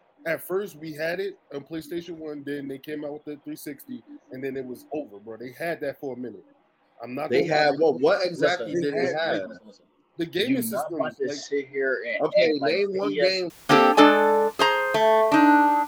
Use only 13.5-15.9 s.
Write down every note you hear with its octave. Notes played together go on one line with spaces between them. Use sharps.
A#3 C4 D4 G4 A4
G#3 D4 A4 D5 G#5
G#4 C5 A#5
A3
D4 D#4